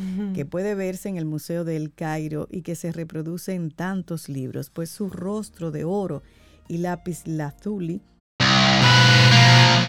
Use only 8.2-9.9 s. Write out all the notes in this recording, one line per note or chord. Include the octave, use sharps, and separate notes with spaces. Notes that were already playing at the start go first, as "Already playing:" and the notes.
C2
G#2 B2 B4
F3 A#3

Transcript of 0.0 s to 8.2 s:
que puede verse en el Museo del Cairo y que se reproduce en tantos libros, pues su rostro de oro y lápiz lazuli